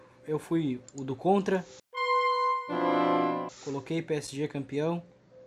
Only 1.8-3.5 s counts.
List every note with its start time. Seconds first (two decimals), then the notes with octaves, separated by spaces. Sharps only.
1.94 B4 C6
2.69 B2 F3 C4 D4 E4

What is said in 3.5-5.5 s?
coloquei PSG campeão,